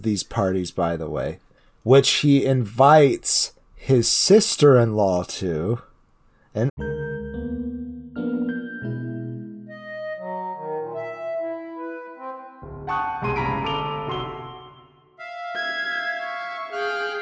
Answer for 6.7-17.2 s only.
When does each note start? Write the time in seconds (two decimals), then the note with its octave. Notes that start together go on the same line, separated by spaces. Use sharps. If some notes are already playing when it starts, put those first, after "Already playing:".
6.77 C#2 D3 G#3 A#4 G6
7.34 D#2 A#3 B3
8.16 F3 A#3 B3 D4 F6
8.49 G6
8.82 B2 G#3 E4
9.69 D#5
10.17 F#3
10.55 D#3
10.79 A#2
10.94 E5
11.40 E4
11.78 B4
12.17 C4
12.62 D1
12.87 F#5 G5 A5 C#6 D#6 F#6
13.22 E1 C2 G#3 G#5 C6 D#7
13.36 F#1 G2 A#5 B5 B6 D7
13.63 G1 A4 D6 D7 F7 G7
14.07 F1 F#4 C6 E6 G7
15.19 E5 F5
15.55 G#6
16.22 C#6
16.72 G#4 F5 G5 F6 F#6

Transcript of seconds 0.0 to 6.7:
these parties, by the way, which he invites his sister in law to an